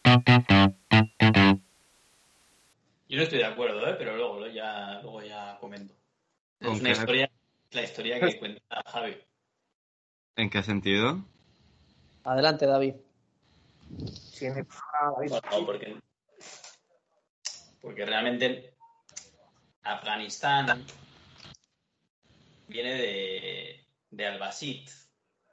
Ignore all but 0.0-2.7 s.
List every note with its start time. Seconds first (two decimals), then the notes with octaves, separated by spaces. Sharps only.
0.06 B2
0.28 B2
0.50 G2
0.93 A2
1.22 A2
1.36 G2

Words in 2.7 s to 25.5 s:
Yo no estoy de acuerdo, ¿eh? pero luego ya, luego ya comento. Es una historia, la historia que cuenta Javi. ¿En qué sentido? Adelante, David. Sí, no, porque, porque realmente Afganistán viene de, de Albacete,